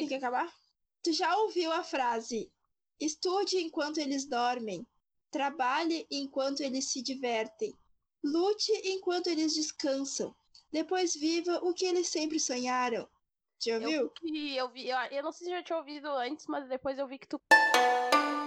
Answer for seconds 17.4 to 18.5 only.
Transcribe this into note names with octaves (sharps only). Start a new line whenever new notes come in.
A5
B3
D4